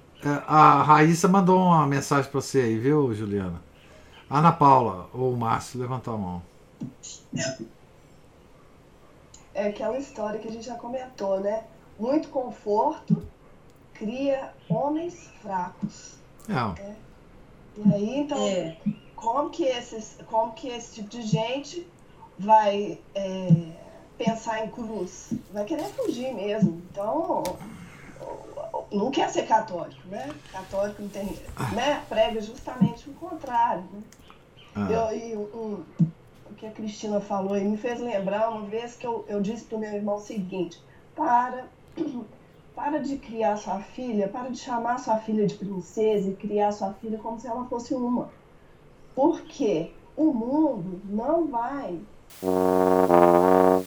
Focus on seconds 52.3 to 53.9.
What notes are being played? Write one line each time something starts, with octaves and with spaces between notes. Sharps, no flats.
F#2
F2
F#2